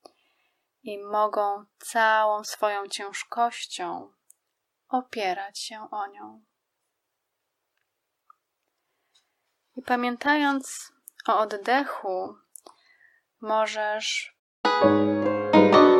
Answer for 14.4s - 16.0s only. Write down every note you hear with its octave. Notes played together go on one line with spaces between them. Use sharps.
G#4 B4
G#2 C#5
C5 F5
G#2 G3 D#4 F4 B4
B3 D4 F#4 A4 D#5 D6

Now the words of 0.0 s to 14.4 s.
i mogą całą swoją ciężkością opierać się o nią. I pamiętając o oddechu, możesz